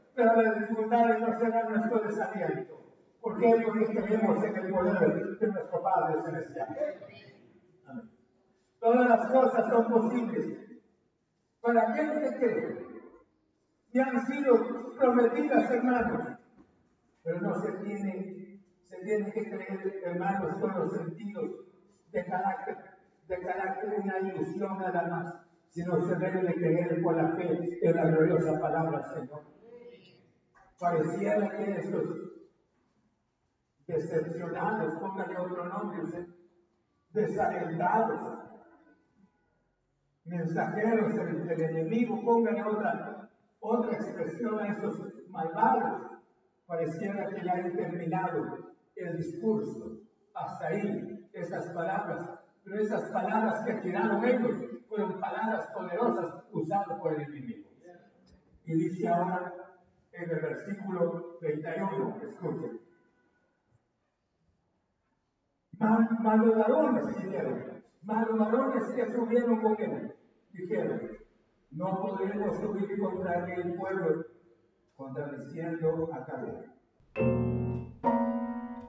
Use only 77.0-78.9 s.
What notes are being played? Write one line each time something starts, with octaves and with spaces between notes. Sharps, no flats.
E1 F#3 A#3 A4 C5 E7
A#3 B3 C#5 E5 A#5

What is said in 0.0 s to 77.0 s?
pero las dificultades no serán nuestro desaliento, porque es lo que creemos en el poder de nuestro Padre Celestial. Todas las cosas son posibles para aquel que cree y han sido prometidas, hermanos. Pero no se tiene, se tiene que creer, hermanos, con los sentidos de carácter, de carácter una ilusión nada más, sino se debe de creer con la fe en la gloriosa palabra, Señor. Pareciera que estos decepcionados, póngale otro nombre, desalentados, mensajeros del, enemigo, póngale otra, otra expresión a esos malvados. Pareciera que ya han terminado el discurso. Hasta ahí, esas palabras. Pero esas palabras que tiraron ellos fueron palabras poderosas usadas por el enemigo. Y dice ahora en el versículo 31, escuchen. Malodarones dijeron, malodarones que subieron con él, dijeron, no podemos subir contra el pueblo, contradiciendo a Caleb,